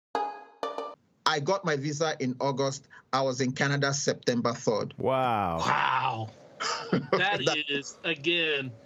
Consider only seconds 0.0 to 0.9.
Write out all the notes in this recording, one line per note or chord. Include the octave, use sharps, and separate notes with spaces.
G#4
D5
D5